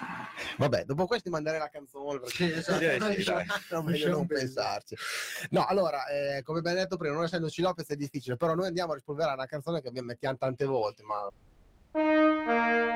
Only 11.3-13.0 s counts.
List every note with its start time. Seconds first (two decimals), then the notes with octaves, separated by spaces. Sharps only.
11.96 D#4
12.47 A#3